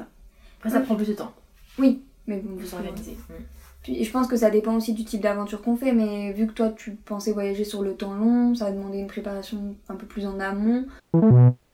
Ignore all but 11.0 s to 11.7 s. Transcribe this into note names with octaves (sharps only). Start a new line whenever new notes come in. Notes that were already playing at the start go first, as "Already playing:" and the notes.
E3
A3
B2